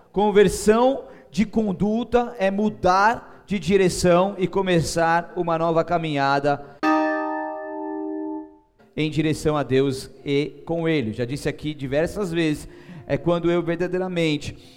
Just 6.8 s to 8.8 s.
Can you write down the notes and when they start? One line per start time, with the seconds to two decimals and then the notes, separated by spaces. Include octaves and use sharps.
6.83 D#4 G4 A5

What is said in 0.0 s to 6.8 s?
Conversão de conduta é mudar de direção e começar uma nova caminhada